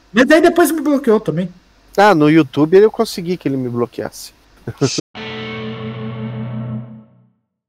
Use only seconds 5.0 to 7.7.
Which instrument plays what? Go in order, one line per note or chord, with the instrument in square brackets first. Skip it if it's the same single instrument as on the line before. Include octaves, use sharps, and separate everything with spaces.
[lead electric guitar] B1 A3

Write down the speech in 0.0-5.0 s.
Mas aí depois me bloqueou também. Ah, no YouTube eu consegui que ele me bloqueasse.